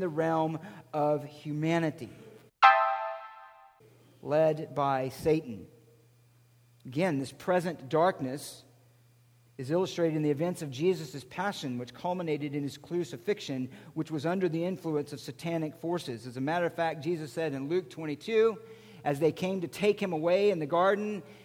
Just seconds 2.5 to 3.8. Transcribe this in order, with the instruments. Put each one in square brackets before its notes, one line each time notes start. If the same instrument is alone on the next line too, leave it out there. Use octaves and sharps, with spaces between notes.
[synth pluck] E5 G5 A5 C6 D#6 E6